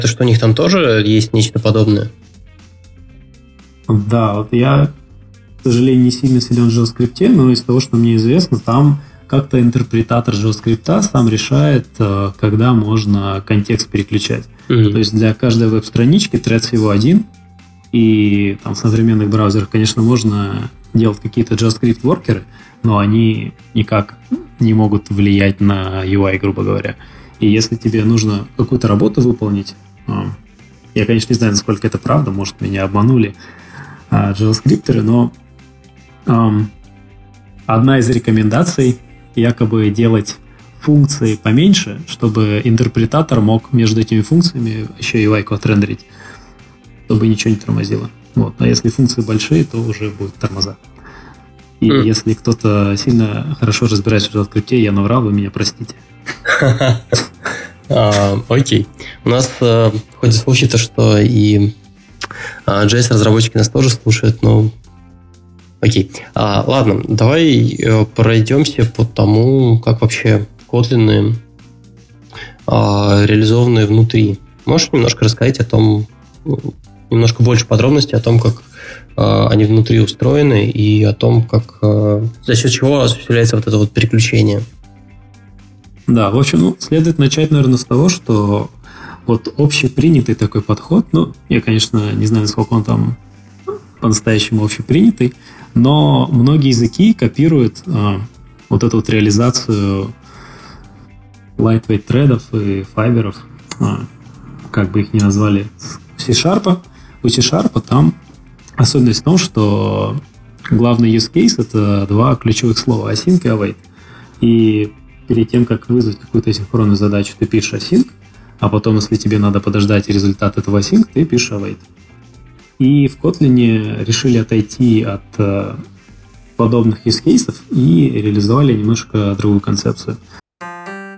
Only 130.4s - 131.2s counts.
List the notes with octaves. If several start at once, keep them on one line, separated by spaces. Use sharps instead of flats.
F3
G3